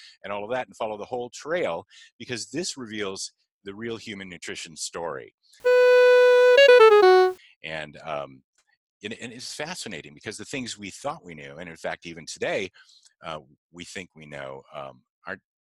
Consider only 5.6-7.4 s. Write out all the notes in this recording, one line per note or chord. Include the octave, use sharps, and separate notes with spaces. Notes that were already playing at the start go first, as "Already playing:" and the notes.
B4
C#5
B4
A4
G#4
F#4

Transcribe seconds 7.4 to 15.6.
And um, and, it's fascinating because the things we thought we knew, and in fact, even today, uh, we think we know, um, are